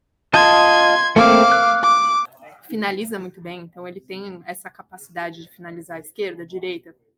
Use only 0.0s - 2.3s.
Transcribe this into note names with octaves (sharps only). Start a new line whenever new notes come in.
F4 D#5 A5 C6 G#6
A3 A#3 C4 F5 D6
F#6
D6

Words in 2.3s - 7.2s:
finaliza muito bem, então ele tem essa capacidade de finalizar à esquerda, à direita,